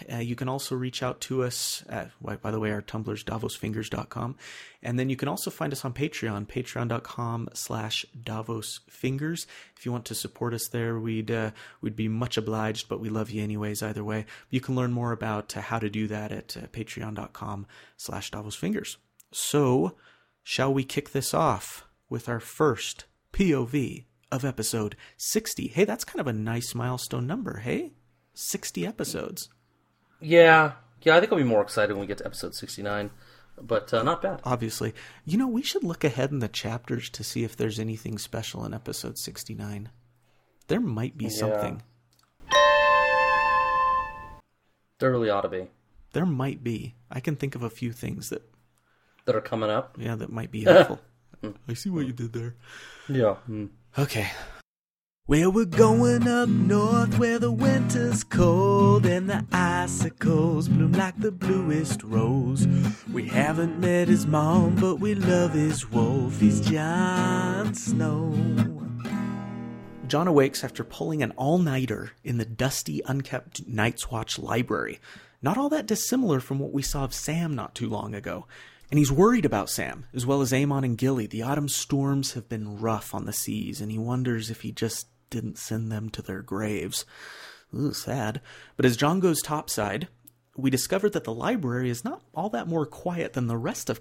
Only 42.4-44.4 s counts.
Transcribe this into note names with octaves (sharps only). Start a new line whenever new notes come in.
C5 D5 A5 A#6